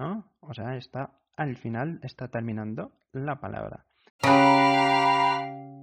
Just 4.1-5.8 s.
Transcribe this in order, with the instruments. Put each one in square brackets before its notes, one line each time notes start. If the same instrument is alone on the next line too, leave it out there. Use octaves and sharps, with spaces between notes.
[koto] C#3 [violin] G4 F5 [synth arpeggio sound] A#5 B5 F#6